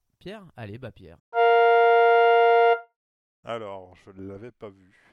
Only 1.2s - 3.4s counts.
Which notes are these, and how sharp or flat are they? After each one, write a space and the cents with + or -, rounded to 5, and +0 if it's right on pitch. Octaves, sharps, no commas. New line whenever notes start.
A#4 +0 F5 +0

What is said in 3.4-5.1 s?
Alors, je ne l'avais pas vu.